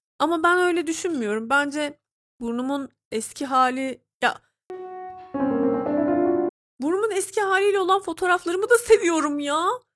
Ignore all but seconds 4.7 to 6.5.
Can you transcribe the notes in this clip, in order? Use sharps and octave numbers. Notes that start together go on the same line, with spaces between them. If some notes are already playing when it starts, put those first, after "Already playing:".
Already playing: F#4
C#4
C4
A#3
C4
C4
D4
E4
F4
F#4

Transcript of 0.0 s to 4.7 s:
Ama ben öyle düşünmüyorum. Bence burnumun eski hali ya